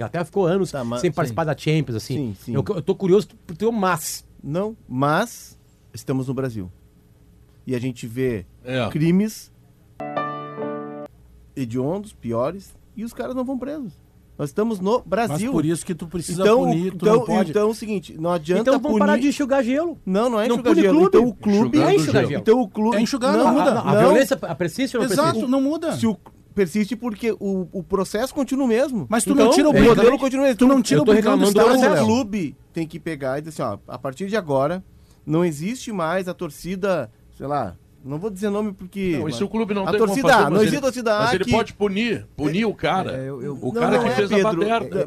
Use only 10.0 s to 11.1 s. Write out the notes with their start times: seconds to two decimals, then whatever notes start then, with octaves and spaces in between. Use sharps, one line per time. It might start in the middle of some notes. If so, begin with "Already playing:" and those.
Already playing: D3 A3 D4 E5
10.17 D3 D5
10.57 A3 D4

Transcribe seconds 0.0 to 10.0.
A Inglaterra ficou anos Tá, mas- sem participar da Champions, assim. Sim, sim. Eu, eu tô curioso por ter o mas. Não, mas estamos no Brasil. E a gente vê É. crimes